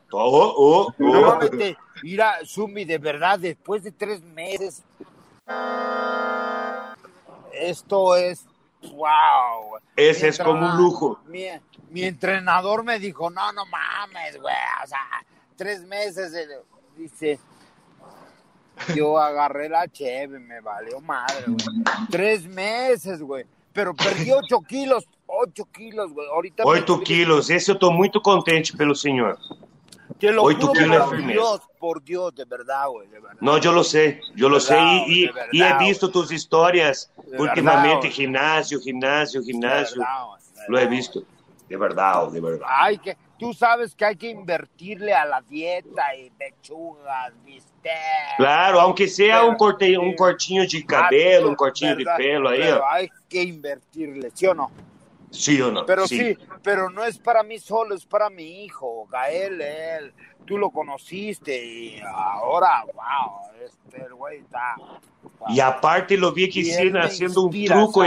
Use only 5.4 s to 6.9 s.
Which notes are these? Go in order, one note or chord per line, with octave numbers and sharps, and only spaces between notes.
A3 B3 C5 D#5 F5 G5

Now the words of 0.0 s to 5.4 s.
Tó- Oh, oh, No, oh. vete. Mira, Zumi, de verdad, después de tres meses,